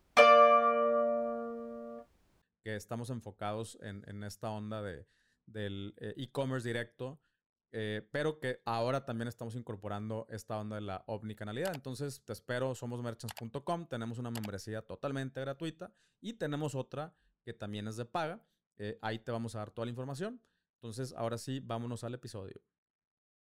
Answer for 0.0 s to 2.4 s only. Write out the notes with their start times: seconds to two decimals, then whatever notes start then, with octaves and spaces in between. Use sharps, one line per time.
0.17 A#3 D5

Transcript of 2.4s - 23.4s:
que estamos enfocados en, en esta onda de, del e-commerce directo. Eh, pero que ahora también estamos incorporando esta onda de la omnicanalidad. Entonces, te espero, somosmerchants.com, tenemos una membresía totalmente gratuita y tenemos otra que también es de paga. Eh, ahí te vamos a dar toda la información. Entonces, ahora sí, vámonos al episodio.